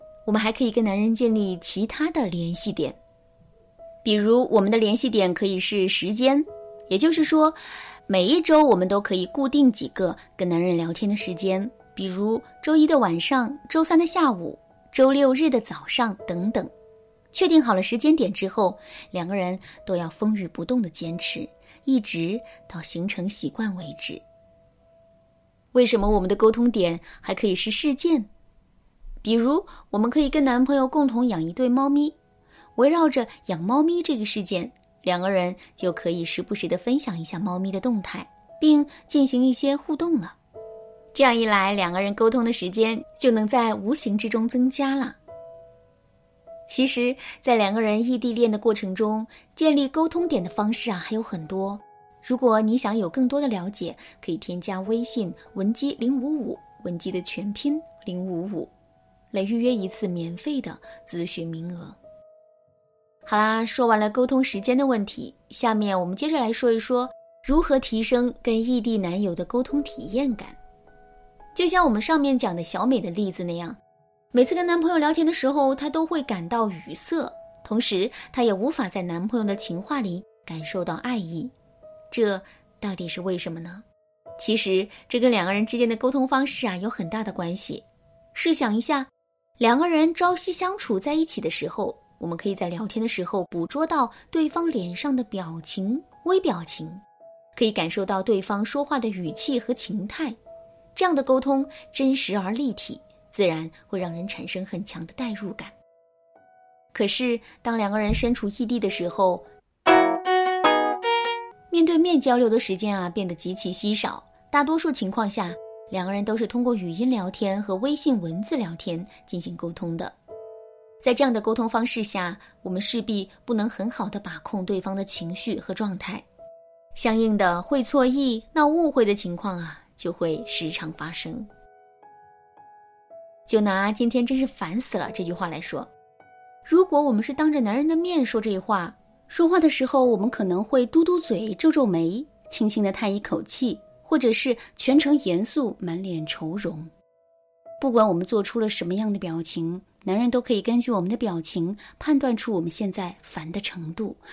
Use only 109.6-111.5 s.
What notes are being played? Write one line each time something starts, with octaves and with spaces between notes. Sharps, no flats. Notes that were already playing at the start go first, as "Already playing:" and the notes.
F#3 A#3 E4 F#4
F#4
B3 D#4 G#4
A#4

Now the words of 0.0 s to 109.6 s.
我们还可以跟男人建立其他的联系点，比如我们的联系点可以是时间，也就是说，每一周我们都可以固定几个跟男人聊天的时间。比如周一的晚上、周三的下午、周六日的早上等等，确定好了时间点之后，两个人都要风雨不动的坚持，一直到形成习惯为止。为什么我们的沟通点还可以是事件？比如，我们可以跟男朋友共同养一对猫咪，围绕着养猫咪这个事件，两个人就可以时不时的分享一下猫咪的动态，并进行一些互动了。这样一来，两个人沟通的时间就能在无形之中增加了。其实，在两个人异地恋的过程中，建立沟通点的方式啊还有很多。如果你想有更多的了解，可以添加微信文姬零五五，文姬的全拼零五五。来预约一次免费的咨询名额。好啦，说完了沟通时间的问题，下面我们接着来说一说如何提升跟异地男友的沟通体验感。就像我们上面讲的小美的例子那样，每次跟男朋友聊天的时候，她都会感到语塞，同时她也无法在男朋友的情话里感受到爱意。这到底是为什么呢？其实这跟两个人之间的沟通方式啊有很大的关系。试想一下。两个人朝夕相处在一起的时候，我们可以在聊天的时候捕捉到对方脸上的表情、微表情，可以感受到对方说话的语气和情态。这样的沟通真实而立体，自然会让人产生很强的代入感。可是，当两个人身处异地的时候，